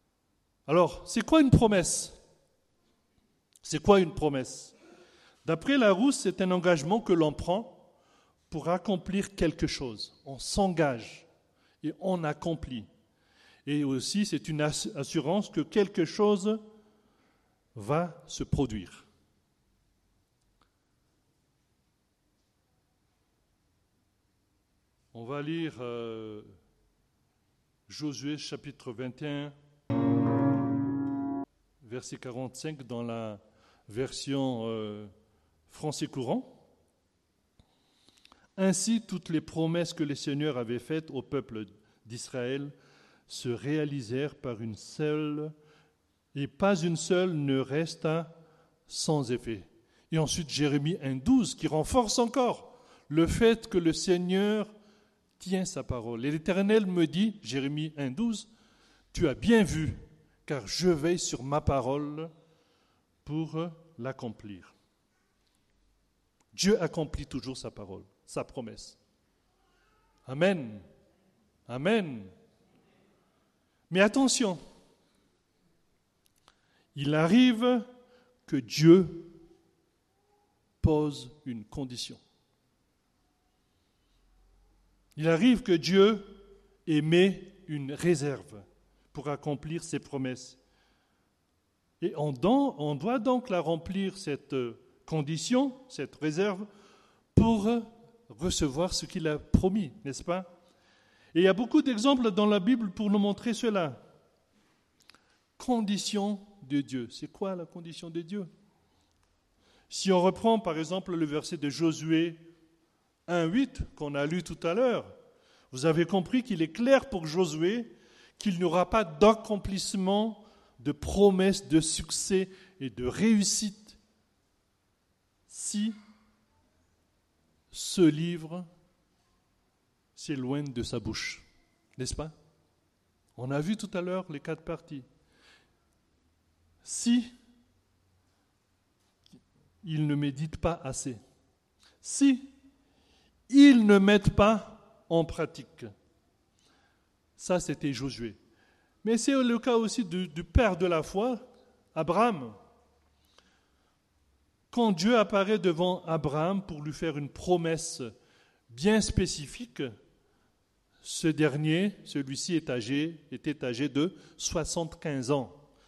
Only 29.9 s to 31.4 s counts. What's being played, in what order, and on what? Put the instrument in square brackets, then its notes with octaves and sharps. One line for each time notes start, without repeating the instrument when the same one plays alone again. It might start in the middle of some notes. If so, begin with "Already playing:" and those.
Already playing: [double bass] A#2 [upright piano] C#4
[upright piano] C#3
C#3
C#3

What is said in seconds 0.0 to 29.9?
Alors, c'est quoi une promesse? C'est quoi une promesse? D'après Larousse, c'est un engagement que l'on prend pour accomplir quelque chose. On s'engage et on accomplit. Et aussi, c'est une assurance que quelque chose va se produire. On va lire euh, Josué chapitre 21,